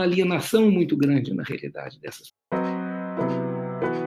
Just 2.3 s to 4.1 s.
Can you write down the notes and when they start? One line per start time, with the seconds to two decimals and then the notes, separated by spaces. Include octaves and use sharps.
2.52 F#3 C4 F#4 B4 D#5
3.17 C3 F#3 B3 E4
3.82 E3 B3 F#4 B4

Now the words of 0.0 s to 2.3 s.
alienação muito grande na realidade dessas